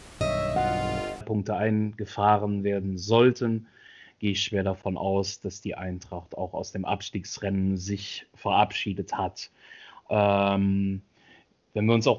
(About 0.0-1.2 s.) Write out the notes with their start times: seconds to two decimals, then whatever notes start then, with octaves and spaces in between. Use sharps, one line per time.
0.21 B1 G2 D#3 C#5 D#5 E5
0.56 G1 C2 F4 F#5